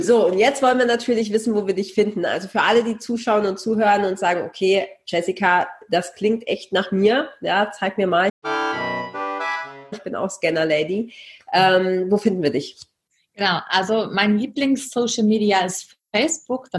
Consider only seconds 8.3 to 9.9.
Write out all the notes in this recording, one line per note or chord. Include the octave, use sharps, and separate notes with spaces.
D3 E4 A4 G5 D6 F6
F#2 B2 B5
D4 G4 B4
E5 G#5 B5 D6 E6 F#6
C#3